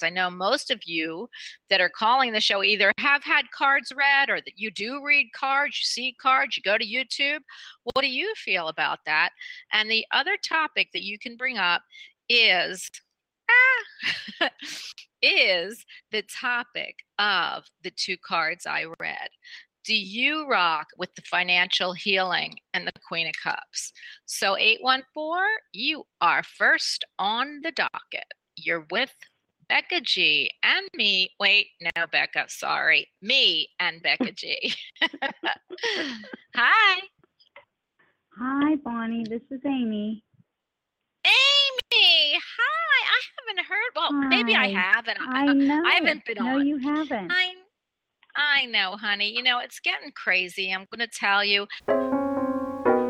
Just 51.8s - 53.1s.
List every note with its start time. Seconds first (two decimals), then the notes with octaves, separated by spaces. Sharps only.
51.88 C4 G#4 C#5 E5
52.12 C#4
52.37 C4
52.85 B3 D#4 F#4 A#4 D#5 G5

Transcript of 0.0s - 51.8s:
I know most of you that are calling the show either have had cards read or that you do read cards, you see cards, you go to YouTube. What do you feel about that? And the other topic that you can bring up is ah, is the topic of the two cards I read do you rock with the financial healing and the Queen of Cups? So 814, you are first on the docket. You're with Becca G and me. Wait, no, Becca, sorry. Me and Becca G. Hi, Hi, Bonnie. This is Amy. Amy. Hi. I haven't heard. Well, maybe I have, and I, I know. I haven't been no, on. No, you haven't. I I know, honey. You know, it's getting crazy. I'm going to tell you.